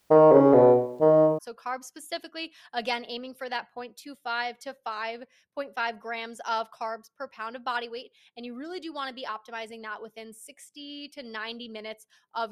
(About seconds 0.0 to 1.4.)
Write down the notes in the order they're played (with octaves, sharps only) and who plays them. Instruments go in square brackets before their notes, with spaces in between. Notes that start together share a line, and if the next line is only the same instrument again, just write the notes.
[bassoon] D#3
C#3
B2
D#3